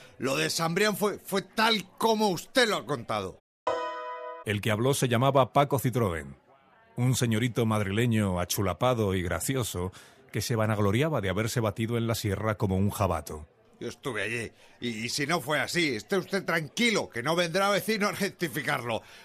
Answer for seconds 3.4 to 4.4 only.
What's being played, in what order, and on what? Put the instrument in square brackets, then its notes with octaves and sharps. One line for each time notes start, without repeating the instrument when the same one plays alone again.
[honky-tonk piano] E4 B4 D#5